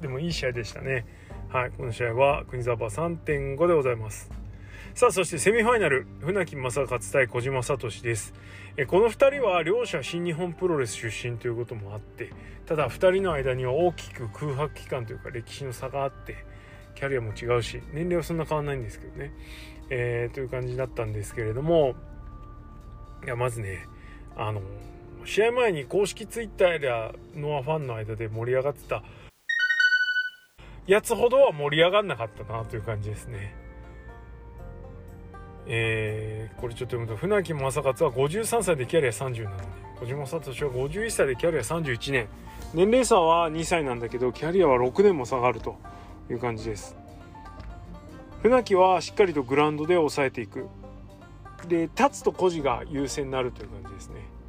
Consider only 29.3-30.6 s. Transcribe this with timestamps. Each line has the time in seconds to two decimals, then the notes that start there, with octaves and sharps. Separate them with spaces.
29.49 A#6
29.59 F#6
29.69 A#6
29.79 F#6